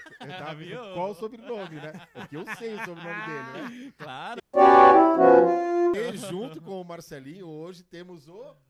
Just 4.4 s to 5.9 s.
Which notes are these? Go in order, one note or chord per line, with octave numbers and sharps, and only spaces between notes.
B3 C#4 F#4 G4 C#5 D5
E4
F3 B3 C#4 F#4
F4